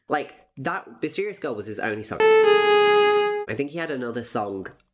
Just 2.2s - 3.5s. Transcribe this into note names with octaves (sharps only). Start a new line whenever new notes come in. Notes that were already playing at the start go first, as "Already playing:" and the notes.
Already playing: A4
G#4